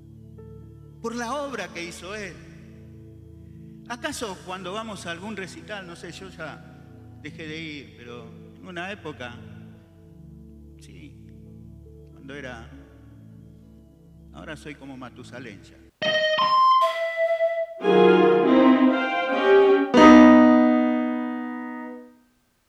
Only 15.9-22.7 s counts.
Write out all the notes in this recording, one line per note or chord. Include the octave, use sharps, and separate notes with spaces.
D#5
C6
E5
D#3 F#3 F4 G#4 G#5
C4 D#4 E4 C5
C5 F5 G5
C#4 G4 D#5 G5
B3 D#4